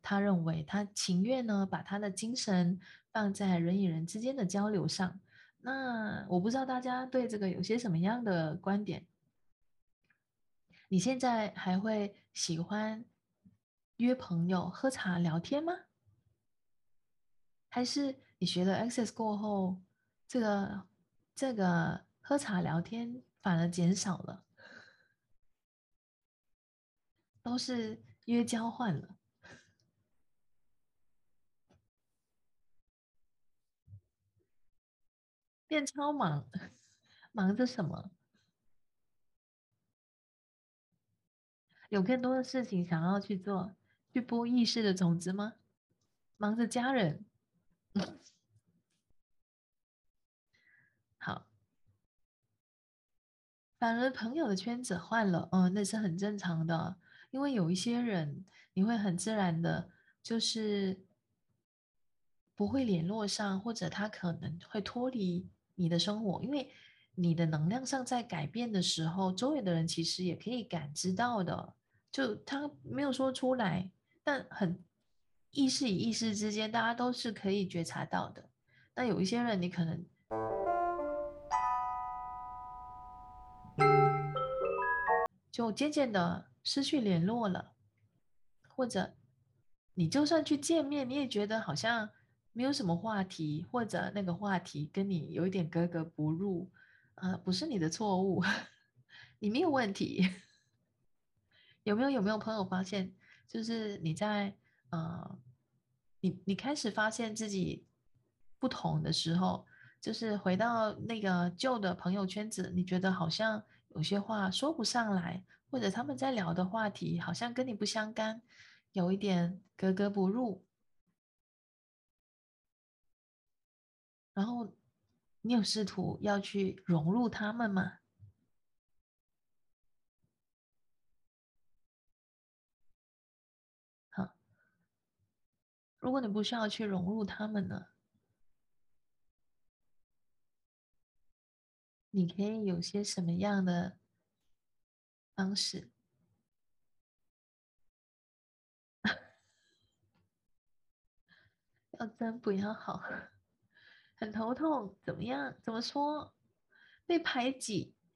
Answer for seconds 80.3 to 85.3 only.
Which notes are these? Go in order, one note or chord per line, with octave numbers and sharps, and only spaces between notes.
A2
G3
F4
D4
F#5 A5 B5 D#6
D3 G4 G#4 G5 E6 C7
C5 E6 G7
G4 A#4 C#5 D#6 E7
B5 G#6
A#4 E5 F#5 A5 C#6 A#6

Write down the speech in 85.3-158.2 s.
就渐渐的失去联络了，或者你就算去见面，你也觉得好像没有什么话题，或者那个话题跟你有一点格格不入。呃，不是你的错误，你没有问题。有没有有没有朋友发现，就是你在呃。你你开始发现自己不同的时候，就是回到那个旧的朋友圈子，你觉得好像有些话说不上来，或者他们在聊的话题好像跟你不相干，有一点格格不入。然后你有试图要去融入他们吗？如果你不需要去融入他们呢？你可以有些什么样的方式？要真不要好，很头痛。怎么样？怎么说？被排挤，